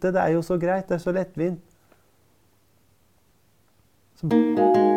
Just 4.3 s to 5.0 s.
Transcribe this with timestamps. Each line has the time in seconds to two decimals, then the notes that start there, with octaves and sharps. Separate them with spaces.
4.31 A#3 D#4
4.57 G#3 F#4 A#4 F5 G#5
4.74 G#3
4.81 D#4